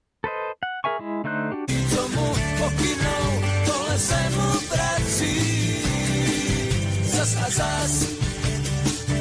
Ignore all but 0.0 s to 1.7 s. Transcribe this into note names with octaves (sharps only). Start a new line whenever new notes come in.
A4 B4 C5 D#5
F#5
G#4 A#4 E5 G#5 C#6
G#3 E4
D3 A3 D#4 C5 F#6
D4 F#4 G4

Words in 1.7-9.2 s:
co mu pokynou, tohle se mu vrací. Zas a zas,